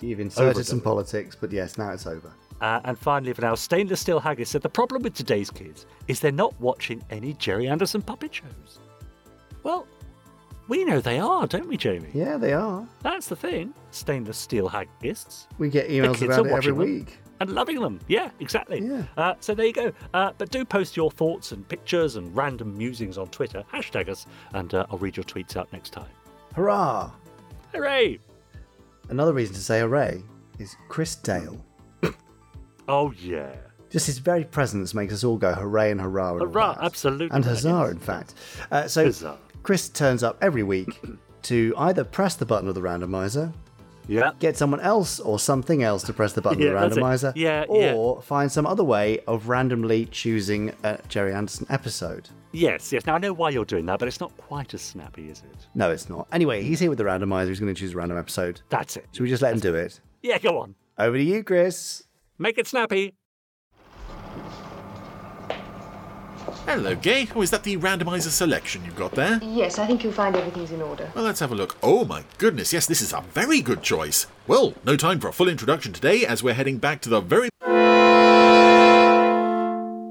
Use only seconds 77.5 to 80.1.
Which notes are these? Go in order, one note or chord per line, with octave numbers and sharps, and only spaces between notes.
A3 C4 F4 B4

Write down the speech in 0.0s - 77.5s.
You've inserted some politics, but yes, now it's over. Uh, and finally, for now, Stainless Steel Haggis said the problem with today's kids is they're not watching any Gerry Anderson puppet shows. Well, we know they are, don't we, Jamie? Yeah, they are. That's the thing. Stainless Steel Haggists. We get emails about it every week. And loving them. Yeah, exactly. Yeah. Uh, so there you go. Uh, but do post your thoughts and pictures and random musings on Twitter. Hashtag us, and uh, I'll read your tweets out next time. Hurrah! Hooray! Another reason to say hooray is Chris Dale. Oh, yeah. Just his very presence makes us all go hooray and hurrah. And Hurrah, absolutely, And huzzah, in fact. Uh, so Huzzah. Chris turns up every week to either press the button of the randomizer, Yeah. get someone else or something else to press the button Yeah, the it. randomizer, Yeah, or yeah. find some other way of randomly choosing a Gerry Anderson episode. Yes, yes. Now, I know why you're doing that, but it's not quite as snappy, is it? No, it's not. Anyway, he's here with the randomizer. He's going to choose a random episode. That's it. Should we just let him do it? Yeah, go on. Over to you, Chris. Make it snappy. Hello, Gay. Oh, is that the randomizer selection you've got there? Yes, I think you'll find everything's in order. Well, let's have a look. Oh my goodness, yes, this is a very good choice. Well, no time for a full introduction today as we're heading back to the very